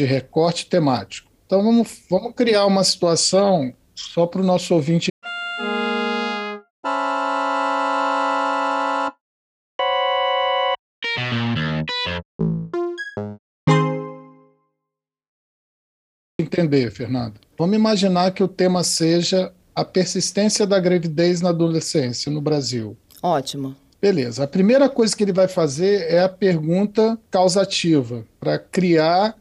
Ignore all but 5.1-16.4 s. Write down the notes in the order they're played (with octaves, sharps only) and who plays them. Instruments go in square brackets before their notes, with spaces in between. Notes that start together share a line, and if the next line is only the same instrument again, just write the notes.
[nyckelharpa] F5
[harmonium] G#3 [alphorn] A#3 [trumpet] G#4
[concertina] C#4 C5 E5 A5 B5 F6
[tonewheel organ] C5 C#5 F#5 B5
[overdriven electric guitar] A#4
B2
A#2
D#2
B4
F2
[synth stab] A1
F4
G#6
G#2
D#3 C4 G#4 C5 C6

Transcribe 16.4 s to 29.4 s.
entender, Fernando. Vamos imaginar que o tema seja a persistência da gravidez na adolescência no Brasil. Ótimo. Beleza. A primeira coisa que ele vai fazer é a pergunta causativa, para criar